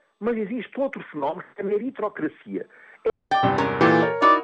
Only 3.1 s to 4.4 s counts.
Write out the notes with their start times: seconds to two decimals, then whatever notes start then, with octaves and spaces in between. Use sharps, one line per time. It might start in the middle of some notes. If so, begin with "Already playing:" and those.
3.31 G5 D6 A6
3.43 E2 G2 C3
3.58 G#3 C#4 A#4
3.81 A#2 E3 G4 A4
4.03 A#4 C#5
4.22 D#4 E4 F#4 D5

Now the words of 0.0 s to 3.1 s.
Mas existe outro fenómeno, que é a meritocracia. É